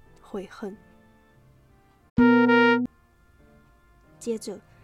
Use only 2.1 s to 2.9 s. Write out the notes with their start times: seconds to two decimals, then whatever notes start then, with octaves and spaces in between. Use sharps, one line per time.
2.18 B3 A#4
2.47 A#4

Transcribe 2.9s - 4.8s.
接着，